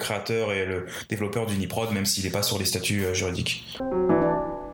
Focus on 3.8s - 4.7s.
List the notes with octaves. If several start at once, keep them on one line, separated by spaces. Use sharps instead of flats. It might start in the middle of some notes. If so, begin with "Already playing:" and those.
Already playing: C4
F#3
E3 D4
D4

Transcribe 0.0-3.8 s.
créateur et le développeur d'Uniprod, même s'il n'est pas sur les statuts euh, juridiques.